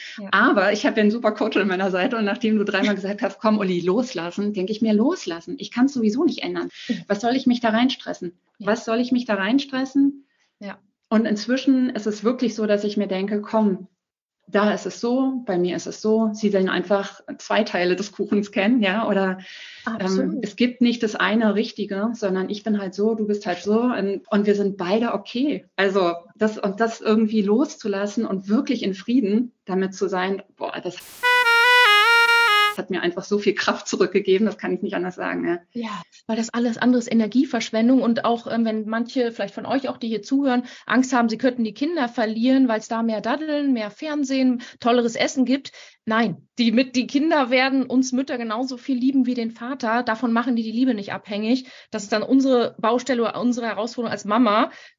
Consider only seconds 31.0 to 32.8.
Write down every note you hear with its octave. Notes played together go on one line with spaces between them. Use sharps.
B4
A#4
B4
G#4
A#4
A#4
G#4